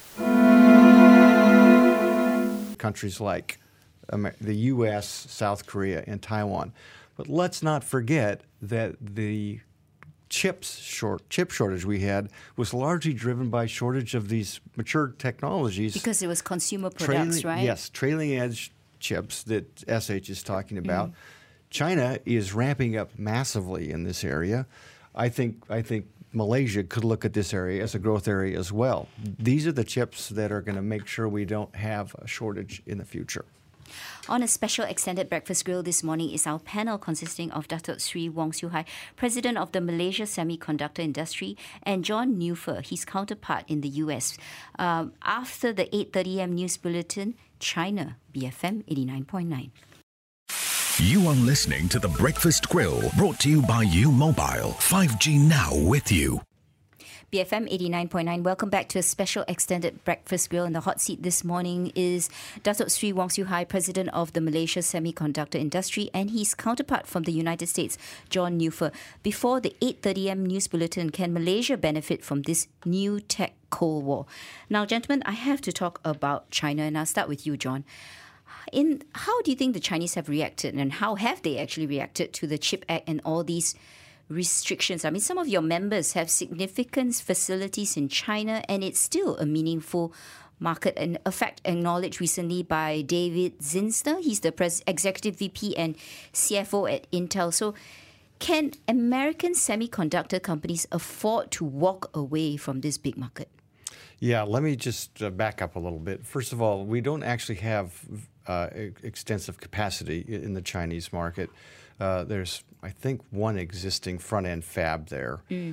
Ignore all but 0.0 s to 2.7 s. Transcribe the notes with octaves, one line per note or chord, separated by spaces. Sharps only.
G#3 A3 B3 F4